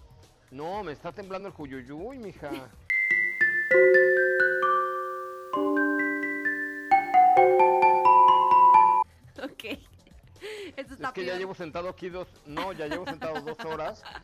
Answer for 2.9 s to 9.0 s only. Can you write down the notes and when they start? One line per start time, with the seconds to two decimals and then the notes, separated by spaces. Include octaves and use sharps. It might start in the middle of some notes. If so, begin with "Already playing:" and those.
Already playing: B6 C7
3.11 B6
3.41 A6
3.71 F#4 C5 B6
3.94 A6
4.17 G6
4.40 F#6
4.62 D6
5.53 D4 G4 D5 C6
5.77 G6
5.99 B6
6.23 B6
6.45 A6
6.91 G5
7.14 F#5
7.36 F#4 C5 G5
7.59 A5
7.82 A5
8.05 B5
8.28 C6
8.51 B5
8.74 A5